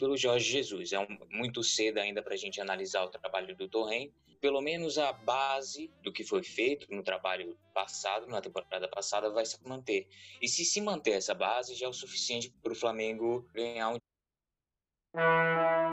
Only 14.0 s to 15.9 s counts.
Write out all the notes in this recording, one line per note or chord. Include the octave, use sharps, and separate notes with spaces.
E3
E4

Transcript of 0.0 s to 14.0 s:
pelo Jorge Jesus. É um, muito cedo ainda para a gente analisar o trabalho do Torren, pelo menos a base do que foi feito no trabalho passado, na temporada passada, vai se manter. E se se manter essa base, já é o suficiente para o Flamengo ganhar um